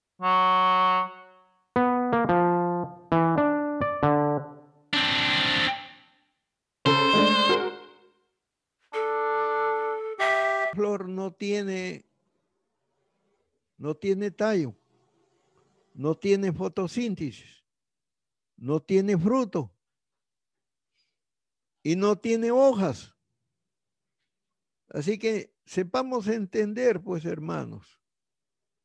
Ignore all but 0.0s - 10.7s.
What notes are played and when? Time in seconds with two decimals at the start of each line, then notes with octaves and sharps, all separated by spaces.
0.22 F#3
1.76 B3
2.13 A#3
2.29 F3
3.12 E3
3.38 D4
3.81 D5
4.03 D3
4.94 C4 D4
6.86 C#3 A4 C5
7.13 G#3 A3 D4
7.49 F#4 G#4 A#4
8.94 D4 A4
10.19 G4 E5